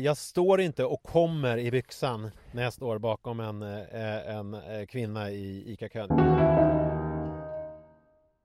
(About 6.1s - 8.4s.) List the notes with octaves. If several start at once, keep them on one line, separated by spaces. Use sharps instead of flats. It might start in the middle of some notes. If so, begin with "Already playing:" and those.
Already playing: D#2 C#3 E3
F#4
E4
D#4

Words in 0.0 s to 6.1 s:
Jag står inte och kommer i byxan när jag står bakom en, eh, en eh, kvinna i ICA-kön.